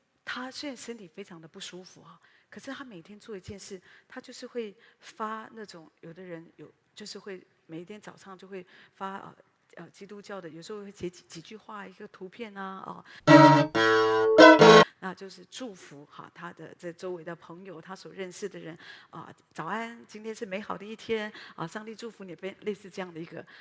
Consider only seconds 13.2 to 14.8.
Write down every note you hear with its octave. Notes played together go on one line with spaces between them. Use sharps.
C#3 D#4
A2
D#4 B4 E5
E2 G#3